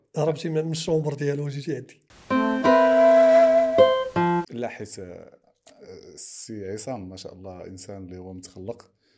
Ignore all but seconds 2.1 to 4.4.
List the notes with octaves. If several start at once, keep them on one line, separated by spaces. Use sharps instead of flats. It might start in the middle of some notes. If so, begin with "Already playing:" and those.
A3 C4
C4 A#4 B4 E5
C5
F3